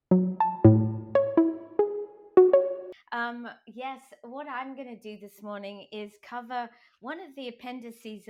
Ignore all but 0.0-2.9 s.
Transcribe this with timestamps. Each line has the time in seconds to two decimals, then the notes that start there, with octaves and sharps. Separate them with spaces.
0.11 F#3
0.40 A5
0.65 A2
1.15 C#5
1.37 E4
1.79 G#4
2.37 F#4
2.53 C#5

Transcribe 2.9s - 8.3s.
Um, yes, what I'm going to do this morning is cover one of the appendices